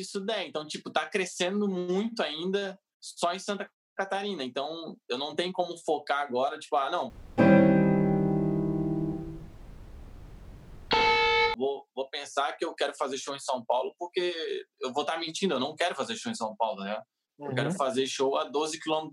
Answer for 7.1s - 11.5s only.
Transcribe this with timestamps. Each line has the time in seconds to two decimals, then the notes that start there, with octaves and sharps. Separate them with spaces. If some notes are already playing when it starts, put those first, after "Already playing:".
7.38 D#3 E3 G3 C4 C#4 E4
10.93 A#4 A5